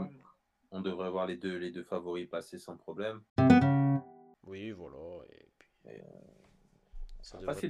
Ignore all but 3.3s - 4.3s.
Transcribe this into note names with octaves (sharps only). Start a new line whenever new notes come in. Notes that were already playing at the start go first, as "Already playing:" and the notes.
C3
B3
C#3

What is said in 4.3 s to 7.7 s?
Oui, voilà. Et puis... Et, euh, ça devrait c'est passer.